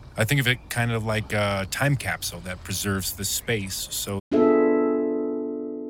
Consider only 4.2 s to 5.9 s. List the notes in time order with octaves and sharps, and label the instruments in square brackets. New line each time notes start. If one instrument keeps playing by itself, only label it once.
[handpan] B3 D4 F4 G#4 A4 E5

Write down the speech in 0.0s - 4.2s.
I think of it kind of like a time capsule that preserves the space so